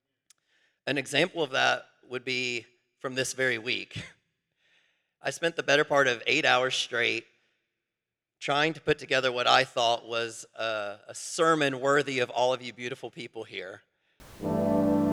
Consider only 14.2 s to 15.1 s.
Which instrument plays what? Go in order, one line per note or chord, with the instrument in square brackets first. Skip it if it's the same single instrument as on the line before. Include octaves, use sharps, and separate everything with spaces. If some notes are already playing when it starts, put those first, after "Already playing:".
[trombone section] G2 E3 A3 D4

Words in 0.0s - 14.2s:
An example of that would be from this very week. I spent the better part of eight hours straight trying to put together what I thought was a, a sermon worthy of all of you beautiful people here.